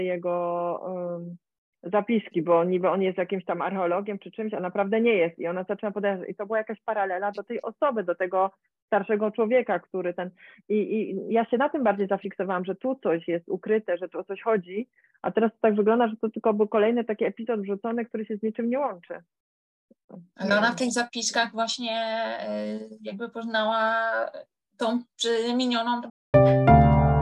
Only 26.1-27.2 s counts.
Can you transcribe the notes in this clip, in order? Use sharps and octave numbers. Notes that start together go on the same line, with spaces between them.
C3 D5
D2 F5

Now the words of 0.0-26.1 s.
jego um, zapiski, bo niby on jest jakimś tam archeologiem czy czymś, a naprawdę nie jest. I ona zaczyna podejrzeć. I to była jakaś paralela do tej osoby, do tego starszego człowieka, który ten. I, I ja się na tym bardziej zafiksowałam, że tu coś jest ukryte, że tu o coś chodzi, a teraz to tak wygląda, że to tylko był kolejny taki epizod wrzucony, który się z niczym nie łączy. Ale ona w tych zapiskach właśnie e, jakby poznała tą minioną, tą